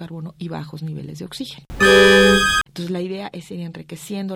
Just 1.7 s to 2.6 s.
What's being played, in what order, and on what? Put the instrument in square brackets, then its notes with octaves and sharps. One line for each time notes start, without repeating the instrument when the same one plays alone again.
[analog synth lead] G3 [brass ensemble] G#4 B4 [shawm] D5 [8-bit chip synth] D#6 G6 G#6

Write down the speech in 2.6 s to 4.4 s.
Entonces la idea es ir enriqueciendo